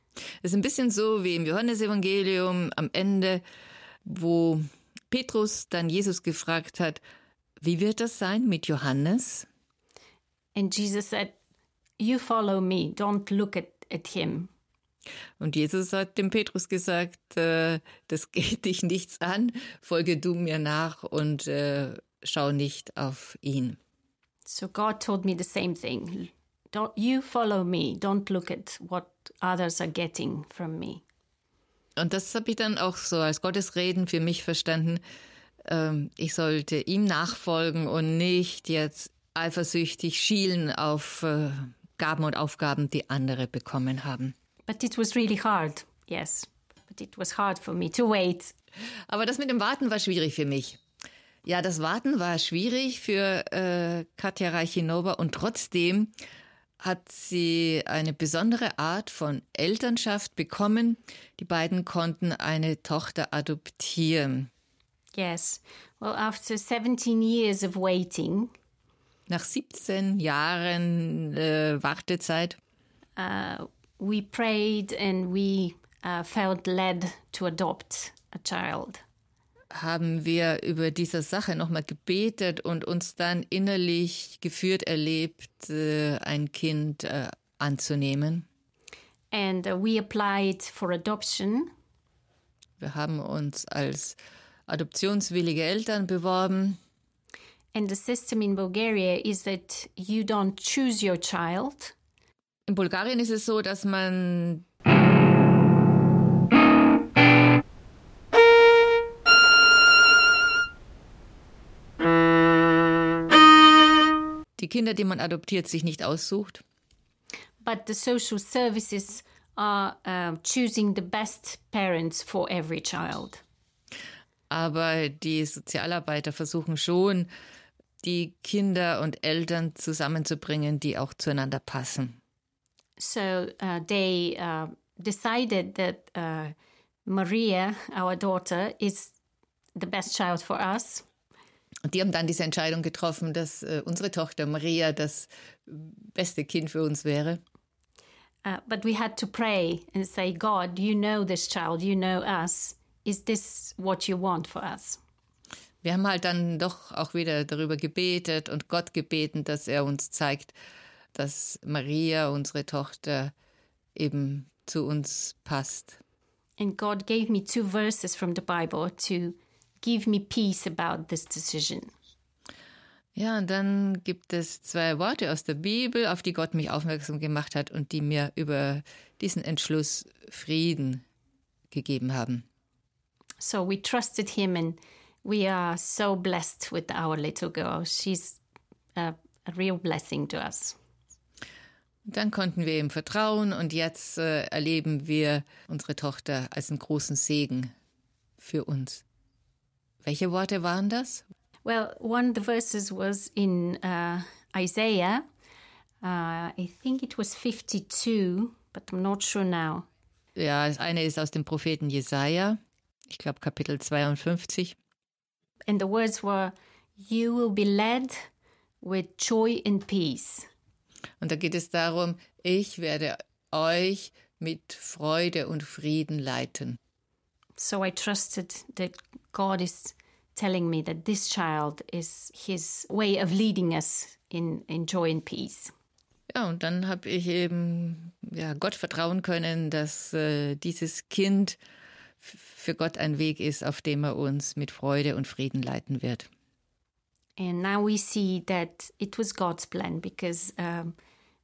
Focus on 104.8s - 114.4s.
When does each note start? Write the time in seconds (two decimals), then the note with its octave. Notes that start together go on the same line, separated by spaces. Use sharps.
104.86 A2 C#3 F3 F#3 G#3
106.52 A#3 C#4 D#4
107.16 B2 D4 G5
108.33 A#4
109.27 F6
112.00 E3
113.30 D#4 D#5